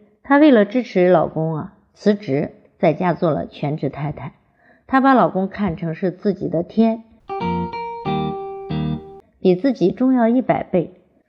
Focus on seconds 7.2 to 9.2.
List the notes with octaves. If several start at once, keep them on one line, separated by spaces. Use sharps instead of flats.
G4
F2 F3 A#3 A#4
A#4
D#2 D#3 G3 A#3 G4
D#2 D#3 G3 A#3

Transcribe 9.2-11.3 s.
比自己重要一百倍。